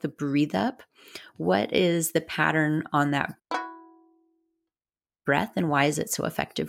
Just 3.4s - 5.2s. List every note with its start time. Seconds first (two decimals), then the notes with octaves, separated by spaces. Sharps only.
3.51 E4 F#4